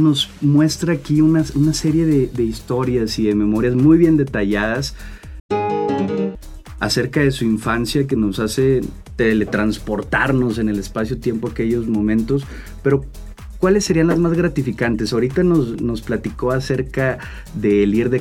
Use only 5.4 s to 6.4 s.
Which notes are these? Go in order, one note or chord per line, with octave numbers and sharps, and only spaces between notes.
G#2 G#3 G#4
D#3
G#2 C#3 C#4
G3
D#3 G#3
G3